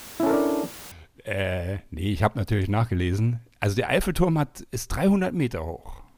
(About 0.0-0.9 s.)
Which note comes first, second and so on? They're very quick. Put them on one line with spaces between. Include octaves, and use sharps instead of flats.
E4 C#4 A4 A#4 D4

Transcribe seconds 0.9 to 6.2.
Äh, nee, ich habe natürlich nachgelesen. Also der Eiffelturm hat, ist 300 Meter hoch.